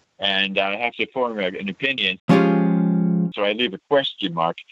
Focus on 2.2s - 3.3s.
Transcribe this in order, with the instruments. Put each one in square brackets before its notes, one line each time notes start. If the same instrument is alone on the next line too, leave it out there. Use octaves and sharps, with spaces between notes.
[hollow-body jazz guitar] F3 G#3 C#4 F4 G4 G#4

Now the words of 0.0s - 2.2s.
and I have to form an opinion.